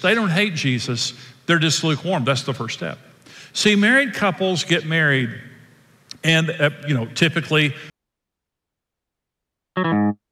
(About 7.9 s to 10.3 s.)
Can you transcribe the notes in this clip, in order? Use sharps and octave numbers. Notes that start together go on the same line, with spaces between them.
F#3
E3
G#2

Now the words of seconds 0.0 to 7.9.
They don't hate Jesus. They're just lukewarm. That's the first step. See, married couples get married, and uh, you know, typically